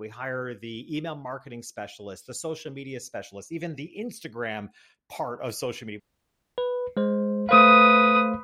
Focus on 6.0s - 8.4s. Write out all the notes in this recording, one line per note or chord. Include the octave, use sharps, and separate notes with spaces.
B4
G#3 C5
A3 B4 C5 F5 D#6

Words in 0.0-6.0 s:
We hire the email marketing specialist, the social media specialist, even the Instagram part of social media.